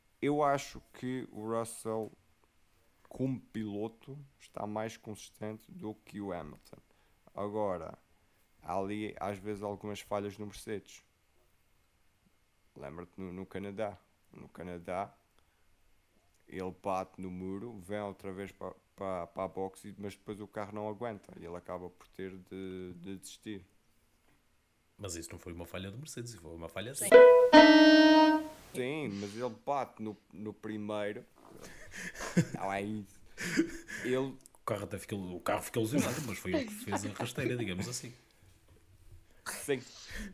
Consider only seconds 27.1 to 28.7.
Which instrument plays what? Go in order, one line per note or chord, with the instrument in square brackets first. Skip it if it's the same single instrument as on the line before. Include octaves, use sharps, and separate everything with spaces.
[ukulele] B4 E5
[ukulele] D4 E5 [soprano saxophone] D#4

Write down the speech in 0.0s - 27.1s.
eu acho que o Russell, como piloto, está mais consistente do que o Hamilton. Agora, há ali às vezes algumas falhas no Mercedes. Lembra-te no, no Canadá. No Canadá, ele bate no muro, vem outra vez para, para, para a boxe, mas depois o carro não aguenta e ele acaba por ter de, de desistir. mas isso não foi uma falha do Mercedes foi uma falha Sim.